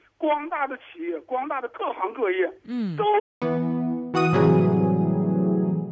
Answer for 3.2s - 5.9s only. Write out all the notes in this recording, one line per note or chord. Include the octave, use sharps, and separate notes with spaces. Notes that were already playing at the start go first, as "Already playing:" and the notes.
E3 B3
E3 F#4 F#5 D#6 D#7
A2 C3 E3 F#3 G3 G#4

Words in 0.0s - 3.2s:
广大的企业、广大的各行各业，嗯，都